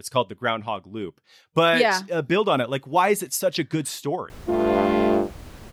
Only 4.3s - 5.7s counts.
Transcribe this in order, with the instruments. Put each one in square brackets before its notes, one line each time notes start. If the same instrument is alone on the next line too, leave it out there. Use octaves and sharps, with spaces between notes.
[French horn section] G2 A3 F4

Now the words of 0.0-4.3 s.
It's called the Groundhog Loop. But Yeah. uh, build on it. Like, why is it such a good story?